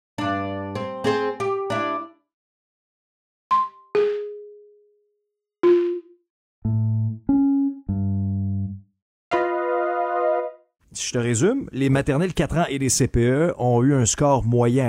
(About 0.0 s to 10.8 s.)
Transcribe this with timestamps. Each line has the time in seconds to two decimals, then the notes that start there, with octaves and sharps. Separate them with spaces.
0.18 G2 D4
0.75 C4
1.04 C4 G#4 C5
1.40 G4
1.70 D4 E4
3.51 C6
3.95 G#4
5.63 F4
6.65 A2
7.29 C#4
7.89 G2
9.31 F4 B4 D#5 F5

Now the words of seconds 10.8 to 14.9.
je te résume, les maternelles 4 ans et les CPE ont eu un score moyen